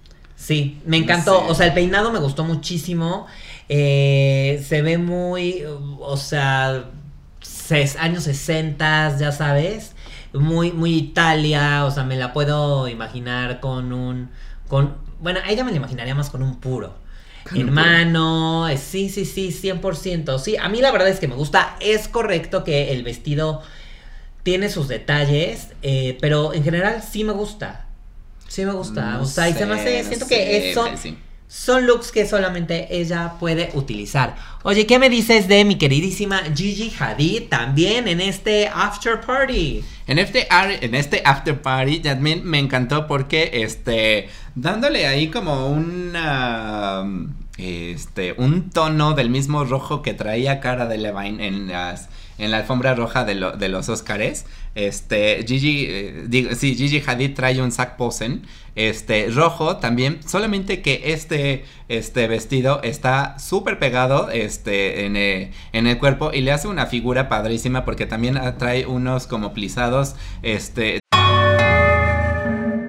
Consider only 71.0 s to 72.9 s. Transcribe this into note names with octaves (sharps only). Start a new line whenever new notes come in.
G2 E3 A#3 F#4 C#6 D#6
D5
E2 A2 G#4
A3 A#3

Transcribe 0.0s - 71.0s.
Sí, me encantó. O sea, el peinado me gustó muchísimo. Eh, se ve muy, o sea, años 60, ya sabes. Muy, muy Italia. O sea, me la puedo imaginar con un. Con, bueno, ella me la imaginaría más con un puro. Hermano, eh, sí, sí, sí, 100%. Sí, a mí la verdad es que me gusta. Es correcto que el vestido tiene sus detalles, eh, pero en general sí me gusta. Sí me gusta. o sea, y se me hace, siento que son, son looks que solamente ella puede utilizar. Oye, ¿qué me dices de mi queridísima Gigi Hadid también en este after party? En este, en este after party también me encantó porque, este, dándole ahí como una, este, un tono del mismo rojo que traía Cara de Levine en las en la alfombra roja de, los Oscars. Este, Gigi, eh, sí, Gigi Hadid trae un sac posen, este, rojo también, solamente que este, este vestido está súper pegado, este, en, eh, en, el cuerpo y le hace una figura padrísima porque también trae unos como plisados, este,